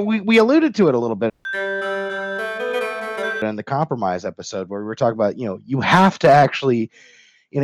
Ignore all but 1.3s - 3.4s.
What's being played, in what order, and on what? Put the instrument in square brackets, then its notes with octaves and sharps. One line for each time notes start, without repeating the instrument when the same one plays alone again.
[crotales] G6
[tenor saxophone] G3 [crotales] A6
[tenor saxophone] G3 [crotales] E6
[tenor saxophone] G3 [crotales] G6
[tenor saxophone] A3
B3
B3
A3
A3
G3
[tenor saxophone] A3 [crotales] G6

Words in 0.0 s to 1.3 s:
we, we alluded to it a little bit